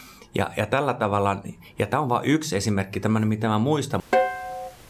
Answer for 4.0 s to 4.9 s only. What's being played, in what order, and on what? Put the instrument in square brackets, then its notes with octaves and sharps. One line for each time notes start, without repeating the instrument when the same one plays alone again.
[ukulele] C5 F#5